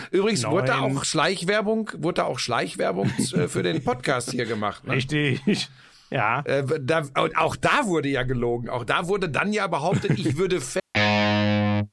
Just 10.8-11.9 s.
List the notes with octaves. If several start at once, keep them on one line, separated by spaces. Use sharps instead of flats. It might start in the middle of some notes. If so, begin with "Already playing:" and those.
G#2